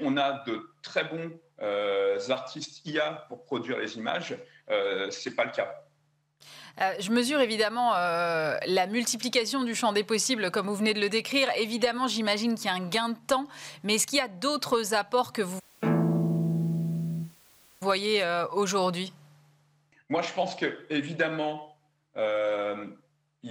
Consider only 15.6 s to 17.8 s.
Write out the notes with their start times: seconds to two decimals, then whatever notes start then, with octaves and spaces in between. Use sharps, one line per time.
15.83 E2 A#2 C#3 E3 A3